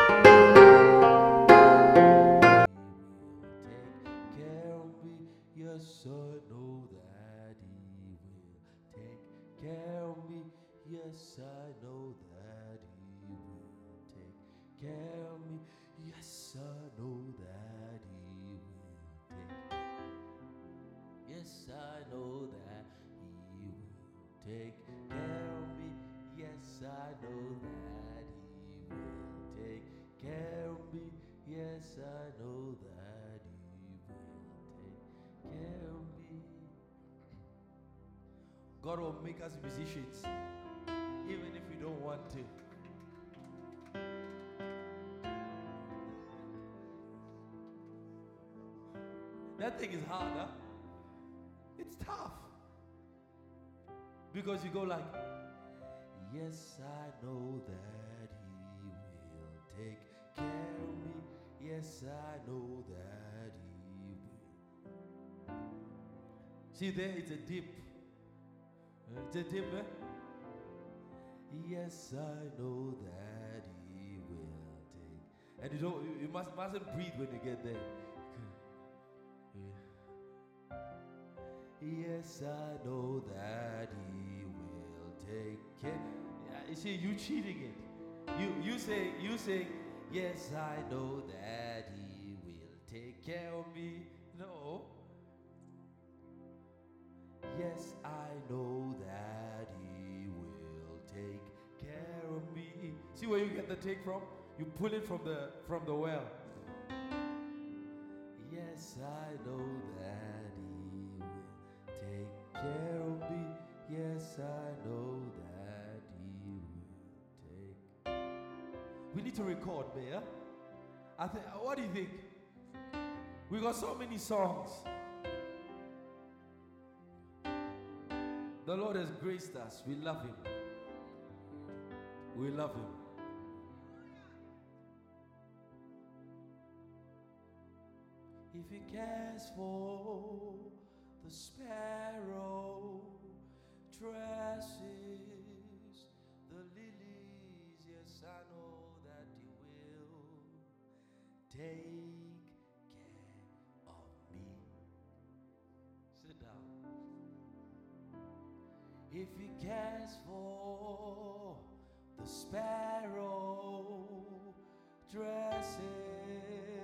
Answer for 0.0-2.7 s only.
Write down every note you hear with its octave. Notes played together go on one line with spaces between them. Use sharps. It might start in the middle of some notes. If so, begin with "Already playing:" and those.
Already playing: A#4 D5
G#3
G#4 C5
C3 G4 A#4
A#3
C3 F4 G#4
F3
A#2 F4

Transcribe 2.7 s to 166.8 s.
will take care of me. Yes, I know that He will take care of me. Yes, I know that He will take care of me. Yes, I know that He will take. Yes, I know that He will take care of me. Yes, I know that He will take care of me. Yes, I know that He will take care of me. God will make us musicians, even if you don't want to. That thing is hard, huh? It's tough. Because you go like, Yes, I know that He will take care of me. Yes, I know that He will. See, there it's a dip. Uh, It's a dip, eh? Yes, I know that He will take. And you don't, you- must, mustn't breathe when you get there. Yeah. Yes, I know that He will take care. Yeah, you see, you cheating it. You you say you say yes, I know that He will take care of me. No. Yes, I know that He take care of me. See where you get the take from? You pull it from the from the well. Yes, I know that He will take care of me. Yes, I know that He will take. We need to record, Mayor. I think. What do you think? We got so many songs. The Lord has graced us. We love Him. We love Him. If He cares for the sparrow, dresses the lilies, yes, I know that He will take care of me. Sit down. If He cares for the sparrow, dresses